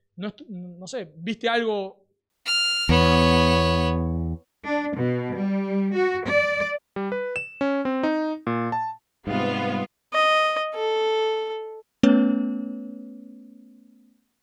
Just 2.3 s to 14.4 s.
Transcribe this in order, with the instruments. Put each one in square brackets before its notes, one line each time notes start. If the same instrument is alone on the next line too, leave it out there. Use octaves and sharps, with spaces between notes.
[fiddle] F6
[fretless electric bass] E2 [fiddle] B3 C#5
[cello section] D4
B2
G3
F#4
D5
[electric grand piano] G3
B4
E7
C#4
C4
D#4
A#2
A5
[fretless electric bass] G#2 C3 [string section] G3 B3 F4
[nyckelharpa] D#5
A4
[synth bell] A3 B3 C#4 B4 C#5